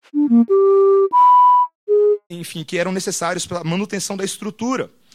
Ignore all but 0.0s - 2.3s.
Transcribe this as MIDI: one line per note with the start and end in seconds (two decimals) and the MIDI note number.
0.14 0.26 62
0.29 0.41 58
0.49 1.05 67
1.12 1.62 83
1.88 2.12 68